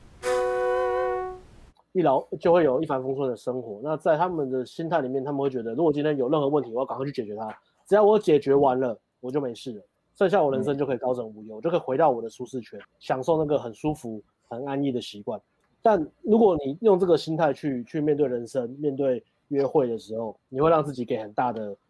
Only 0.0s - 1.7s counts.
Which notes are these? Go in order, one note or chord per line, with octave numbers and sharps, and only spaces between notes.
F#4 B4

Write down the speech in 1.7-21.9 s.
一劳就会有一帆风顺的生活。那在他们的心态里面，他们会觉得如果今天有任何问题，我要赶快去解决它，只要我解决完了，我就没事了。剩下我人生就可以高枕无忧，嗯、就可以回到我的舒适圈，享受那个很舒服、很安逸的习惯。但如果你用这个心态去去面对人生、面对约会的时候，你会让自己给很大的